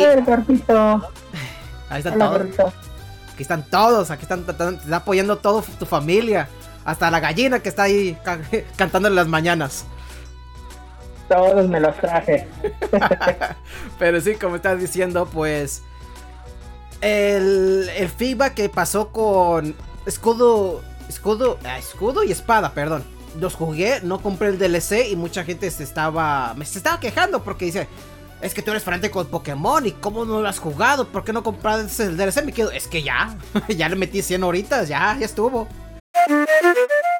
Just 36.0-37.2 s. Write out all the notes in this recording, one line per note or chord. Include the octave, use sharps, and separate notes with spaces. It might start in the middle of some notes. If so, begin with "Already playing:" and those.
F5
D4
D#5
F4
B4
D5
F5